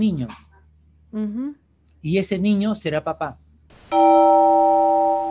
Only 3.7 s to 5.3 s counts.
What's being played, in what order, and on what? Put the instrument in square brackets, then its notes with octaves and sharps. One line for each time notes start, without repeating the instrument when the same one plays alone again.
[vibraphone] E4 D5 G5 A#5